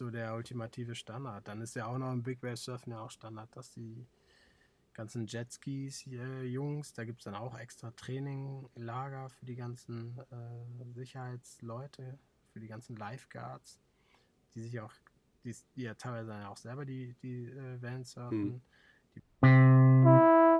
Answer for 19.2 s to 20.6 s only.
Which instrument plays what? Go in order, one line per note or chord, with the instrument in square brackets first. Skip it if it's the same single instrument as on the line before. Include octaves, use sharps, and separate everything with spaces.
[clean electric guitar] C3
[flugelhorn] E4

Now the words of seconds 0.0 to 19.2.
so der ultimative Standard. Dann ist ja auch noch im Big Wave Surfen ja auch Standard, dass die ganzen Jetskis hier, Jungs, da gibt es dann auch extra Training, Lager für die ganzen äh, Sicherheitsleute, für die ganzen Lifeguards, die sich auch, die, die ja teilweise dann auch selber die, die äh, Wellen surfen. Hm. Die